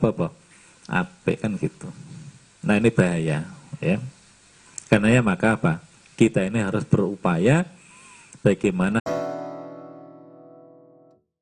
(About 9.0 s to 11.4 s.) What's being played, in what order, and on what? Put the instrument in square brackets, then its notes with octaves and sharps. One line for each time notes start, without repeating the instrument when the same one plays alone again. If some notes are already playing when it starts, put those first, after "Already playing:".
[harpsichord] B2 D3 E3 A3 B3 C#4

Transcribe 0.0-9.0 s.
apa? Apik kan gitu. Nah ini bahaya ya. Karena ya maka apa? Kita ini harus berupaya bagaimana